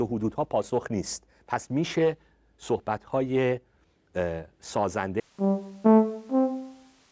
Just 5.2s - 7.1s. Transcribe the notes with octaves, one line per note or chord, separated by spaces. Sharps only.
G3
A3
C4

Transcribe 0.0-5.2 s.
و حدودها پاسخ نیست پس میشه صحبتهای سازنده